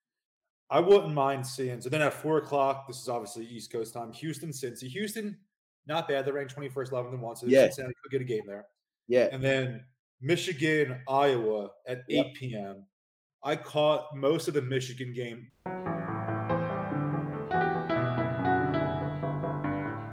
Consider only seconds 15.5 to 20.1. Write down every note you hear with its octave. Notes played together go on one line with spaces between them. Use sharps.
F#3
A1
A2
A2
E2 C5
G3
D3
E2
A3
E2 F#4
G4
E2
E4
B2
F#1 E4
F#2
F#4
D3
E4
F#1
G1
G1
G1
G2
A2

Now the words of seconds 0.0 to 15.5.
I wouldn't mind seeing. So then at four o'clock, this is obviously East Coast time. Houston, Cincy. Houston, not bad. They're ranked 21st, 11th, and 1. So yeah. Cincinnati could get a game there. Yeah. And then Michigan, Iowa at yep. 8 p.m. I caught most of the Michigan game.